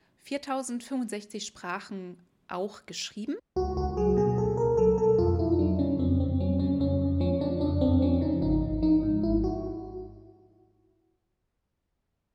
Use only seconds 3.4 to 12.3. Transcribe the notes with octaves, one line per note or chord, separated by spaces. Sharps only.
C#2 F#4
C#2 F#4
F#3 G#4
B2 G#4
C#2 A4
C#2 A#4
F#3 A4
B2 A4
F2 F4
F2 E4
D#4
F#3 D4
C#3 C#4
F2 C4
F2 C4
F#3 C#4
C#3 C#4
F2 C#4
F2
F3 C#4
C#3 D4
F2 D4
F2 C4
F3 C#4
C#3 D#4
G#1 D#4
G#1
F3 D#4
G#2
G#1 E4
F#4